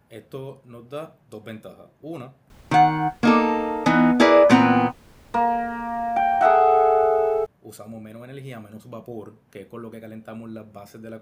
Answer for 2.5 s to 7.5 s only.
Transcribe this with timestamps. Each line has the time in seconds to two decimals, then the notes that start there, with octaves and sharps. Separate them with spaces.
2.71 D#3 F#5
3.23 A#3 D#4 A4
3.86 E3 B3 D#4
4.20 E4 G#4 A#4 B4 D5
4.50 A#2 E3 B3 C4 G5 A#5
5.34 A#3
6.16 G5
6.41 G#4 A4 E5 F#5